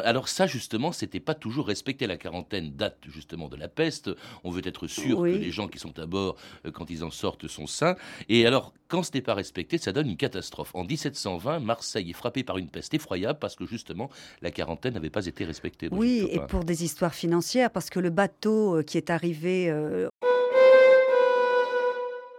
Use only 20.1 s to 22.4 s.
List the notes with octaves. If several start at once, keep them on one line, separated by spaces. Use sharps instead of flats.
B4
C5
B4